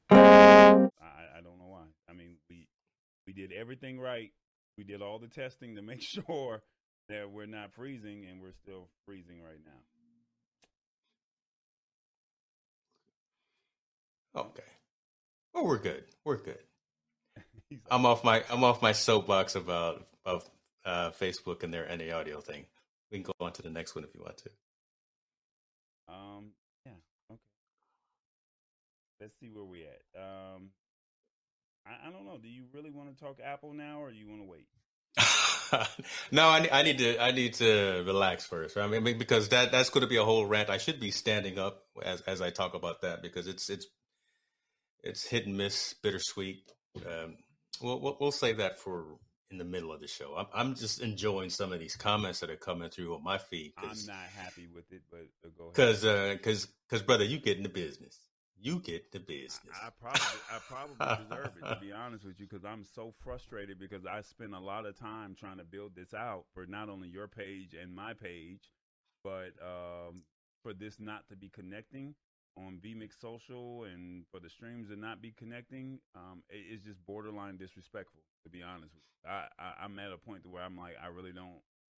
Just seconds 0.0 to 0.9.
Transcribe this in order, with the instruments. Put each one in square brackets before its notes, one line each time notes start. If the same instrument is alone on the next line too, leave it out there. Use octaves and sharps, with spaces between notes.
[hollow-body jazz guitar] G3 A#3 C4 [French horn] G#3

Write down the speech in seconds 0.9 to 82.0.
I I don't know why. I mean we we did everything right. We did all the testing to make sure that we're not freezing, and we're still freezing right now. Okay. Well, we're good. We're good. I'm off my I'm off my soapbox about of uh, Facebook and their any audio thing. We can go on to the next one if you want to. Um. Yeah. Okay. Let's see where we at. Um. I, I don't know. Do you really want to talk Apple now, or do you want to wait? no, I, I need to. I need to relax first. I mean, because that that's going to be a whole rant. I should be standing up as as I talk about that because it's it's it's hit and miss, bittersweet. Um, we'll, we'll save that for in the middle of the show. I'm, I'm just enjoying some of these comments that are coming through on my feed. I'm not happy with it, but uh, go ahead. Because, because, because, brother, you get in the business. You get the business. I, I probably, I probably deserve it to be honest with you, because I'm so frustrated because I spent a lot of time trying to build this out for not only your page and my page, but um, for this not to be connecting on vMix Social and for the streams to not be connecting, um, it, it's just borderline disrespectful. To be honest, with you. I, I am at a point to where I'm like, I really don't